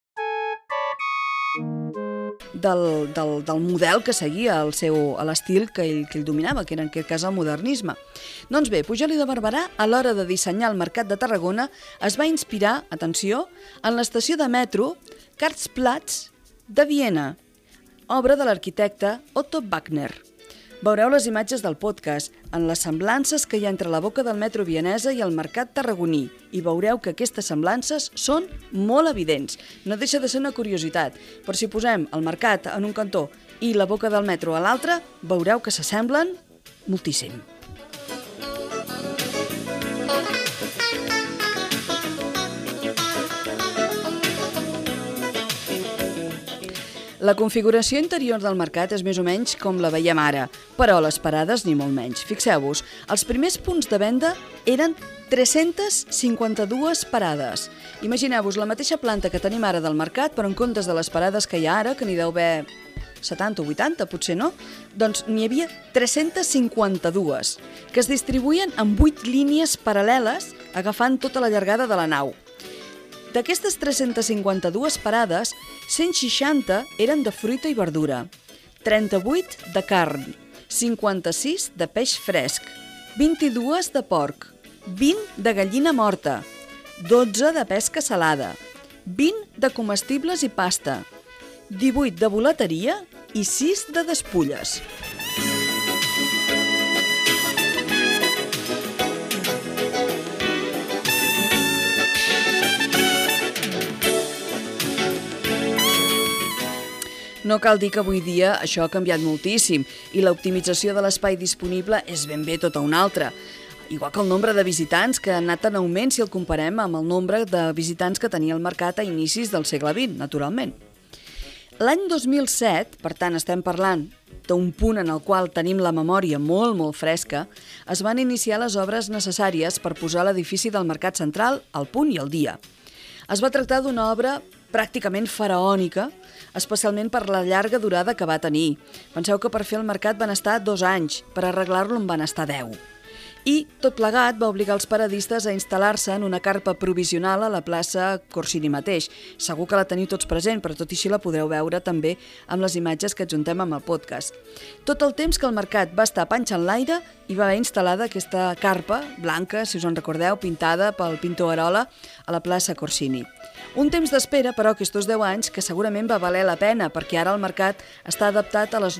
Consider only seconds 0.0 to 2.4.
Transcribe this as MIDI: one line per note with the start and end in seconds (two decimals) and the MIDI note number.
0.17 0.53 69
0.17 0.53 80
0.70 0.92 73
0.70 0.92 74
0.70 0.92 81
0.70 0.92 83
1.00 1.55 85
1.00 1.55 87
1.56 1.89 51
1.56 1.89 58
1.95 2.29 56
1.95 2.29 72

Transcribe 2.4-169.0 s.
del, del, del model que seguia el seu l'estil que, ell, que ell dominava, que era en aquest cas el modernisme. Doncs bé, Pujol i de Barberà, a l'hora de dissenyar el Mercat de Tarragona, es va inspirar, atenció, en l'estació de metro Karlsplatz de Viena, obra de l'arquitecte Otto Wagner. Veureu les imatges del podcast en les semblances que hi ha entre la boca del metro vienesa i el mercat tarragoní i veureu que aquestes semblances són molt evidents. No deixa de ser una curiositat, però si posem el mercat en un cantó i la boca del metro a l'altre, veureu que s'assemblen moltíssim. La configuració interior del mercat és més o menys com la veiem ara, però les parades ni molt menys. Fixeu-vos, els primers punts de venda eren 352 parades. Imagineu-vos la mateixa planta que tenim ara del mercat, però en comptes de les parades que hi ha ara, que n'hi deu haver 70 o 80, potser no, doncs n'hi havia 352, que es distribuïen en 8 línies paral·leles agafant tota la llargada de la nau. D'aquestes 352 parades, 160 eren de fruita i verdura, 38 de carn, 56 de peix fresc, 22 de porc, 20 de gallina morta, 12 de pesca salada, 20 de comestibles i pasta, 18 de volateria i 6 de despulles. No cal dir que avui dia això ha canviat moltíssim i l'optimització de l'espai disponible és ben bé tota una altra. Igual que el nombre de visitants, que ha anat en augment si el comparem amb el nombre de visitants que tenia el mercat a inicis del segle XX, naturalment. L'any 2007, per tant estem parlant d'un punt en el qual tenim la memòria molt, molt fresca, es van iniciar les obres necessàries per posar l'edifici del Mercat Central al punt i al dia. Es va tractar d'una obra pràcticament faraònica, especialment per la llarga durada que va tenir. Penseu que per fer el mercat van estar dos anys, per arreglar-lo en van estar deu i tot plegat va obligar els paradistes a instal·lar-se en una carpa provisional a la plaça Corsini mateix. Segur que la teniu tots present, però tot i així la podreu veure també amb les imatges que adjuntem amb el podcast. Tot el temps que el mercat va estar panxa en l'aire hi va haver instal·lada aquesta carpa blanca, si us en recordeu, pintada pel pintor Arola a la plaça Corsini. Un temps d'espera, però, aquests 10 anys, que segurament va valer la pena, perquè ara el mercat està adaptat a les